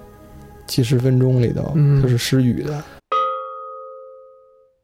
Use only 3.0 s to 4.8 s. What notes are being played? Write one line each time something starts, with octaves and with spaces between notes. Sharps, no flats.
A4 C5 D#6